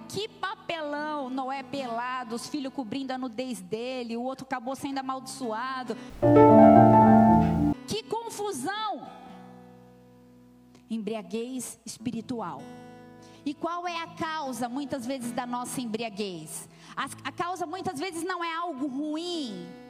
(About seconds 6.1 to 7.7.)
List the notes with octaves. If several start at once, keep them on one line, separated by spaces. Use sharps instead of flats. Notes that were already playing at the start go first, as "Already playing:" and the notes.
A#2 D4
A4
A3 E5
G5
F5
A#2 G5
A5
A3 G5
F5
E2
D3